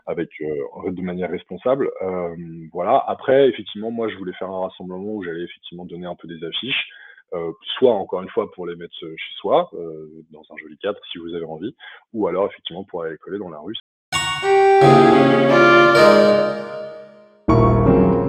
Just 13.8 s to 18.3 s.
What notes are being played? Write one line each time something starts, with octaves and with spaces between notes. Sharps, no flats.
F#5 A#5 C#6
G4
A#1 C#3 E4 G#4
C#4
F4 D5
G#3 D#4 A#4
D#1 A#1 E4 A#4 C#6
C#3 F3 F#3 A#3 C4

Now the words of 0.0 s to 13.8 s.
avec euh, de manière responsable. Euh, voilà. Après, effectivement, moi, je voulais faire un rassemblement où j'allais effectivement donner un peu des affiches, euh, soit encore une fois pour les mettre chez soi, euh, dans un joli cadre, si vous avez envie, ou alors effectivement pour aller les coller dans la rue.